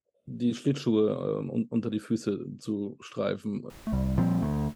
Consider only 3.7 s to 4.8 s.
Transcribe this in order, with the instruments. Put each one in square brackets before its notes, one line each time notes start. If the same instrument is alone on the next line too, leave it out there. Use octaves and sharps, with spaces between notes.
[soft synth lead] A3
[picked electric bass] C2 [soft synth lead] G3
[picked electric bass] A#2 F3 C4
[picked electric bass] D2 [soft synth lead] A3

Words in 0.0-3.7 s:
die Schlittschuhe äh, unter die Füße zu streifen.